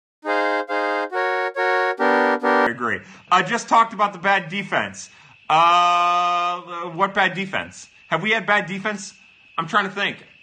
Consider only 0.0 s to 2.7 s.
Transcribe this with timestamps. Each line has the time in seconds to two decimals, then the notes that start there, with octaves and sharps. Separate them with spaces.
0.25 D#4 G#4 C5 F5
0.69 D#4 G#4 C5 F5
1.12 F#4 A#4 C#5
1.56 F#4 A#4 C#5
1.99 B3 D4 G4 A#4
2.42 B3 D4 G4 A#4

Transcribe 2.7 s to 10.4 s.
agree. I just talked about the bad defense. Uh, what bad defense? Have we had bad defense? I'm trying to think.